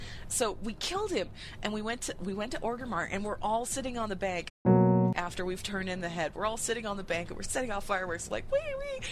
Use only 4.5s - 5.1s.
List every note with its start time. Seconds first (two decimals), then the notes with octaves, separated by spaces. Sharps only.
4.65 B2 F#3 A#3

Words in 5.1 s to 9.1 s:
after we've turned in the head. We're all sitting on the bank, and we're setting off fireworks, like wee wee.